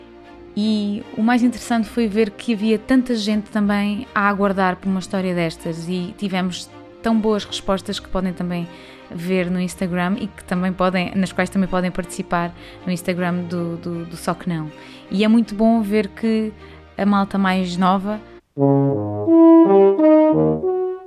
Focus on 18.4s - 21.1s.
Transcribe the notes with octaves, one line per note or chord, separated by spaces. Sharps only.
C#3
G#2
E4
G3
D#4
D#2
F#4